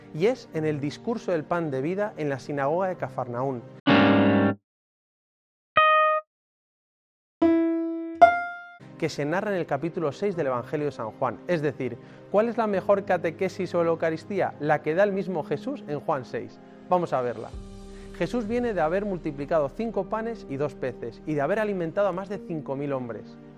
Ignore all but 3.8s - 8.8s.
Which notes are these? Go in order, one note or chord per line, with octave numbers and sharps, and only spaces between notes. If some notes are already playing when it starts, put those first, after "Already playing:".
G#2 G3 G#3 A#3 C#4 D4
D#5
E4
F5